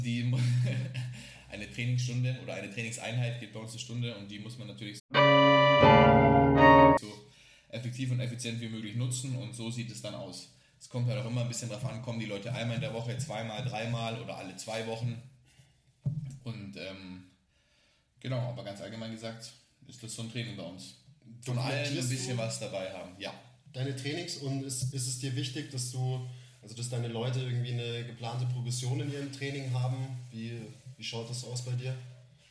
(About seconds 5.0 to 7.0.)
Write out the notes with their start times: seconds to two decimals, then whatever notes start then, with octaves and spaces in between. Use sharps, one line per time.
5.14 C#3 D5 B5
5.81 D#2 A2 C#3 F5 A5
6.55 D4 C#5 D#5 A#5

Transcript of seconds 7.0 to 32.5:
so effektiv und effizient wie möglich nutzen und so sieht es dann aus. Es kommt halt auch immer ein bisschen darauf an, kommen die Leute einmal in der Woche, zweimal, dreimal oder alle zwei Wochen. Und ähm, genau, aber ganz allgemein gesagt, ist das so ein Training bei uns von allen ein bisschen was dabei haben, ja. Deine Trainings und ist, ist es dir wichtig, dass du, also dass deine Leute irgendwie eine geplante Progression in ihrem Training haben? Wie, wie schaut das aus bei dir?